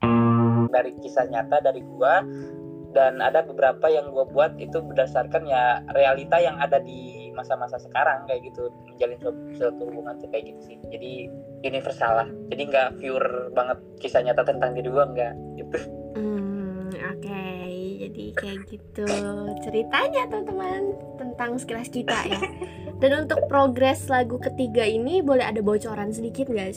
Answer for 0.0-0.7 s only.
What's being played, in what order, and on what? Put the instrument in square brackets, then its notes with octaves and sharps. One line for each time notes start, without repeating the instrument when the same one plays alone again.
[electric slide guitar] A#2